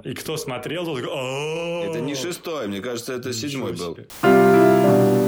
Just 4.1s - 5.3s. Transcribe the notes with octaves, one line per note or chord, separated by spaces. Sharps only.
C3 G3 F4
E4
B2 G3 D4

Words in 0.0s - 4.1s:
И кто смотрел, тот Это не шестой, мне кажется, это седьмой был.